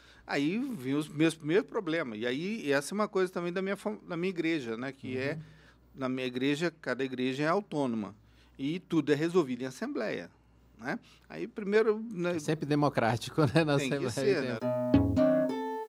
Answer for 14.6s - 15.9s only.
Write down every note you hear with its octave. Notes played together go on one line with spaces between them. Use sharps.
B2
E2 G#2 C#4
D#3 F#3 C4 D4
A4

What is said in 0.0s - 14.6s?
Aí vinham os meus primeiros problemas. E aí, essa é uma coisa também da minha, da minha igreja, né? Que é, na minha igreja, cada igreja é autônoma. E tudo é resolvido em assembleia. Né? Aí, primeiro, né, Sempre democrático, né? Na tem que Assembleia, ser, tem né?